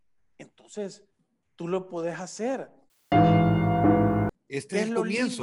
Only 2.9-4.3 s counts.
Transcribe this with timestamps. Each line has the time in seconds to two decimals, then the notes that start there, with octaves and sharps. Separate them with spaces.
3.12 A1 G#2 E3 F5
3.84 A1 G#2 E3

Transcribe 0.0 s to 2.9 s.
entonces tú lo puedes hacer.